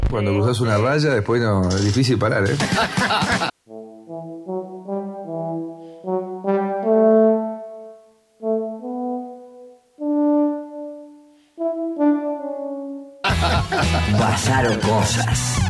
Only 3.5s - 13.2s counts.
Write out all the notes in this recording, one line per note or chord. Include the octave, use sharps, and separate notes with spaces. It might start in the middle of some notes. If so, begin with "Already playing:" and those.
A2
E3
F#3
G3
E3
F#3
G3
A3
A3
B3
D4
E4
D4
C#4